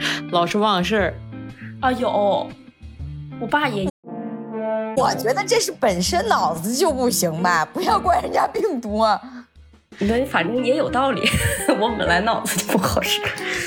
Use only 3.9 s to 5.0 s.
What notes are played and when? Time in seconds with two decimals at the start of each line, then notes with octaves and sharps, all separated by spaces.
4.06 D3 F3 A3 A#3
4.51 A3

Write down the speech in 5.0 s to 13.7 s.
我觉得这是本身脑子就不行吧，不要怪人家病毒啊。那反正也有道理，我本来脑子就不好使。